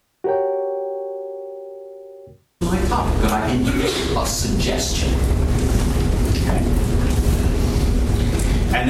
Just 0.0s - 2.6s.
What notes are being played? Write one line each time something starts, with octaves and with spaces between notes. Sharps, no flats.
F#4 G4 A#4 C#5 G5